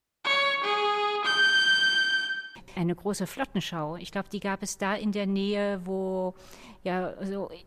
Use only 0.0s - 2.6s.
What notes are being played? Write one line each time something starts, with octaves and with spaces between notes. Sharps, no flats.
C#5
G#4
G6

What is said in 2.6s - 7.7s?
eine große Flottenschau. Ich glaube, die gab es da in der Nähe, wo ja so